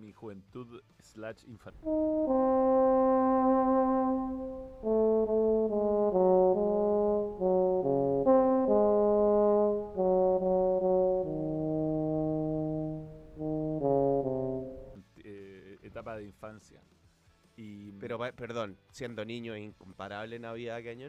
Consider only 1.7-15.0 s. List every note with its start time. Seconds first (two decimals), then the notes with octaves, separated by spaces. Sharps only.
1.85 D#4
2.28 C4
4.84 A3
5.26 A3
5.70 G#3
6.12 F#3
6.55 G#3
7.40 F#3
7.83 C#3
8.26 C4
8.68 G#3
9.96 F#3
10.39 F#3
10.81 F#3
11.24 D#3
13.38 D#3
13.81 C#3
14.23 C3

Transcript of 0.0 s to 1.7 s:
mi juventud slash